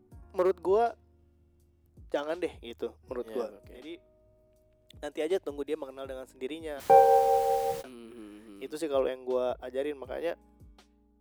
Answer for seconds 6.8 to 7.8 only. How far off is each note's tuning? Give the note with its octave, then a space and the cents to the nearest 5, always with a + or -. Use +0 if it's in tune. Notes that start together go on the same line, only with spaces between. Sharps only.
A#4 +0 C#5 -40 G5 +0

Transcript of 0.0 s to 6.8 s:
menurut gua jangan deh gitu. Menurut Iya, gua. oke. Jadi nanti aja tunggu dia mengenal dengan sendirinya.